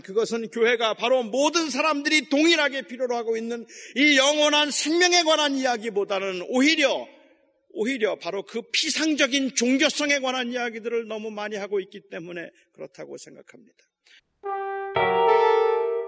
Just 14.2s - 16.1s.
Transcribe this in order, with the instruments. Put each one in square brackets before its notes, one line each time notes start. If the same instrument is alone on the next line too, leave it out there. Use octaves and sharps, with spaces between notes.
[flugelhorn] G4
[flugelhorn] F#3 [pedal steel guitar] G4 A#4 E5
[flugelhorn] A4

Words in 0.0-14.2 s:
그것은 교회가 바로 모든 사람들이 동일하게 필요로 하고 있는 이 영원한 생명에 관한 이야기보다는 오히려 오히려 바로 그 피상적인 종교성에 관한 이야기들을 너무 많이 하고 있기 때문에 그렇다고 생각합니다.